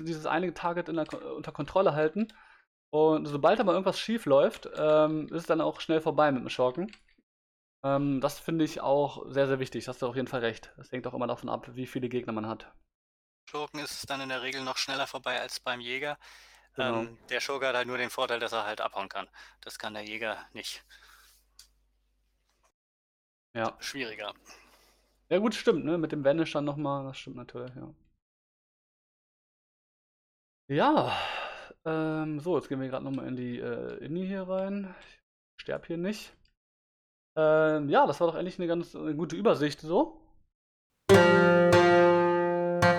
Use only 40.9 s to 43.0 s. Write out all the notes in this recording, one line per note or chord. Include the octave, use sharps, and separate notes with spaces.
G3
F3
F3
F3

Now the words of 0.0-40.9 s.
dieses eine Target der, unter Kontrolle halten. Und sobald aber irgendwas schief läuft, ähm, ist es dann auch schnell vorbei mit dem Schurken. Ähm, das finde ich auch sehr, sehr wichtig. Hast du auf jeden Fall recht. Das hängt auch immer davon ab, wie viele Gegner man hat. Schurken ist es dann in der Regel noch schneller vorbei als beim Jäger. Genau. Ähm, der Schurke hat halt nur den Vorteil, dass er halt abhauen kann. Das kann der Jäger nicht. Ja. Schwieriger. Ja, gut, stimmt, ne? Mit dem Vanish dann nochmal, das stimmt natürlich, ja. Ja, ähm, so, jetzt gehen wir gerade nochmal in die äh, Inni hier rein. Ich sterb hier nicht. Ähm, ja, das war doch eigentlich eine ganz eine gute Übersicht so.